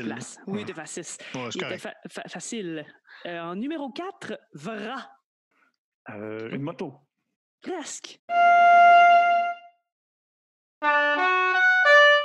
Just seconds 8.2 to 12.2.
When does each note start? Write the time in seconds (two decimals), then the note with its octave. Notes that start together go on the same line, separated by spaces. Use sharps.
8.32 F5
10.83 D4
11.17 F#4
11.54 F#5
11.85 D5